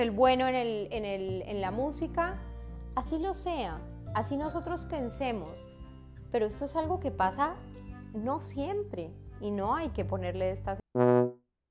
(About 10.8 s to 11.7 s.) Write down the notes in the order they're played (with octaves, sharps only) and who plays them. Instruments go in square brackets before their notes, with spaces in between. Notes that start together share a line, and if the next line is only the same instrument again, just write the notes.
[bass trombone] B2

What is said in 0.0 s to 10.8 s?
el bueno en, el, en, el, en la música. Así lo sea así nosotros pensemos, pero esto es algo que pasa no siempre y no hay que ponerle estas